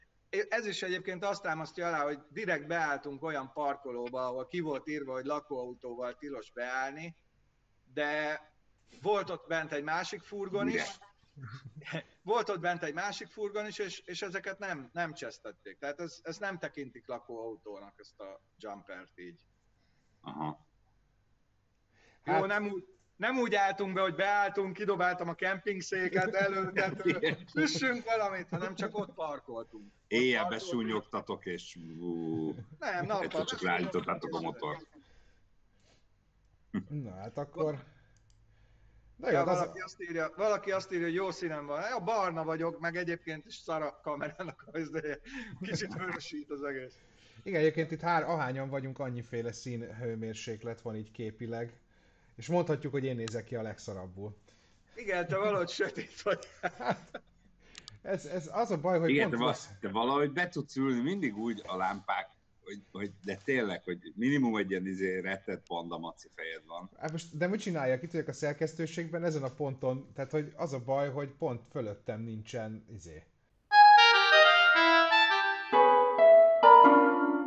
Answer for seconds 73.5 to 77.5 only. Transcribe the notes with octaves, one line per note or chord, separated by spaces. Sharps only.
G#5
G#5
A#4
G4
D#5
F5
E4
A5
G4
G#4 B4 C#5
E5
A#4 D5 A#5 B5
C#4 D4 F4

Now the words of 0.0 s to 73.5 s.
Ez is egyébként azt támasztja alá, hogy direkt beálltunk olyan parkolóba, ahol ki volt írva, hogy lakóautóval tilos beállni, de volt ott bent egy másik furgon is, volt ott bent egy másik furgon is, és, és ezeket nem, nem csesztették. Tehát ez, ez nem tekintik lakóautónak, ezt a jumpert így. Aha. Hát... Jó, nem úgy, nem úgy álltunk be, hogy beálltunk, kidobáltam a kempingszéket elő, süssünk valamit, hanem csak ott parkoltunk. Éjjel besúnyogtatok, és ú, nem, nappal, csak ráállítottátok a motort. Na hát akkor... Jó, ja, valaki, az... azt írja, valaki azt írja, hogy jó színem van. Ja, barna vagyok, meg egyébként is szar a kamerának az ideje. Kicsit vörösít az egész. Igen, egyébként itt hár, ahányan vagyunk, annyiféle színhőmérséklet van így képileg. És mondhatjuk, hogy én nézek ki a legszarabbul. Igen, te valahogy sötét vagy. ez, ez az a baj, hogy Igen, te, val- te valahogy be tudsz ülni mindig úgy a lámpák, hogy, hogy de tényleg, hogy minimum egy ilyen izé rettet panda maci fejed van. Hát most, de mit csináljak? Itt vagyok a szerkesztőségben, ezen a ponton, tehát hogy az a baj, hogy pont fölöttem nincsen izé.